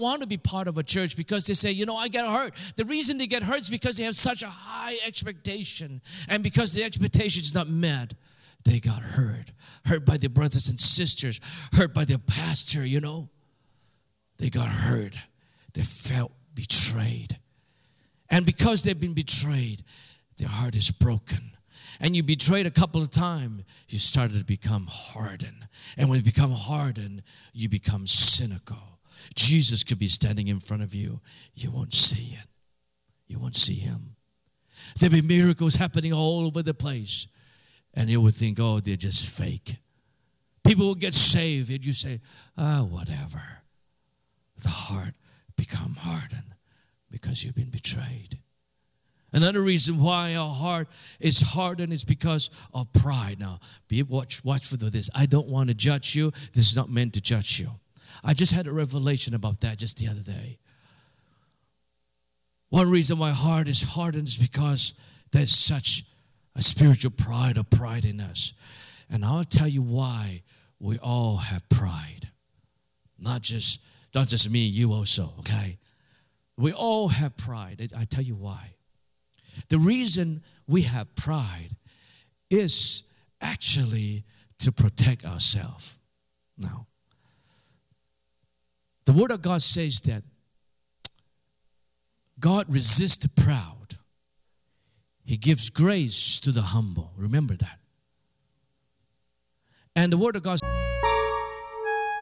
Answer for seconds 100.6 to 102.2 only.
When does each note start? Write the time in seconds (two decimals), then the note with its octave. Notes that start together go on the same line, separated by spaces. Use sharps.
100.62 A#1 C#5
101.03 A4 A#5 D6
101.85 G#5